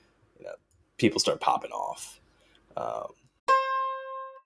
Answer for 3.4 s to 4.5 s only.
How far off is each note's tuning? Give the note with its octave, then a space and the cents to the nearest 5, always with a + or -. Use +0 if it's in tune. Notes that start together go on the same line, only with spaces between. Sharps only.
C5 +25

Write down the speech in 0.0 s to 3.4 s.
you know people start popping off. Um,